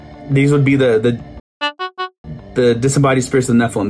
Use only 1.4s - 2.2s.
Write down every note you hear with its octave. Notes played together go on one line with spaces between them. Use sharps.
D4
F#4
F#4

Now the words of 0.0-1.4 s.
These would be the the